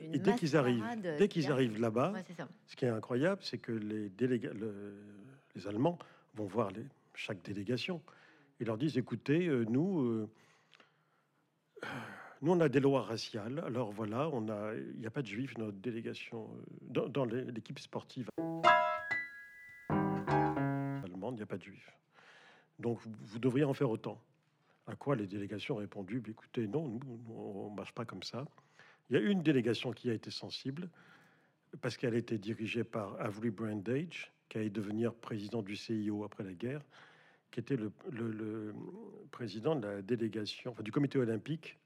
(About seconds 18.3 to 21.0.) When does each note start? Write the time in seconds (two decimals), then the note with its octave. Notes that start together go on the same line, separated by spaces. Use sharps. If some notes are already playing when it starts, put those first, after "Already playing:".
18.38 E3
18.64 D#5 F5 B5 C6 E6 G#6
19.11 B6
19.90 G#1 D#3 G3
20.27 D2 D#4 G4 G#5
20.56 C#3